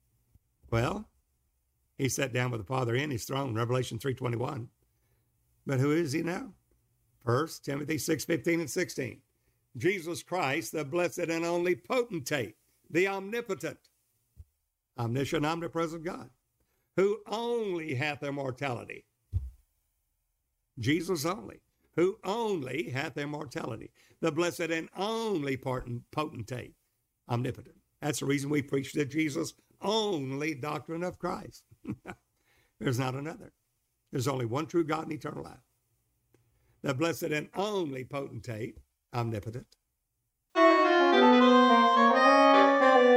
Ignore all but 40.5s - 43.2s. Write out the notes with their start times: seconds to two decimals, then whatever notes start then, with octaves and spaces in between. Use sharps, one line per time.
40.56 E4 F#4
40.71 D#4
40.85 F4
40.99 C#4
41.12 B3 G4
41.22 A4
41.32 B4
41.40 C5
41.69 A#3
41.96 A#3 C#5
42.11 C4 D#5
42.25 C#4
42.53 G4 B4 D5
42.81 C4 D5
42.95 B3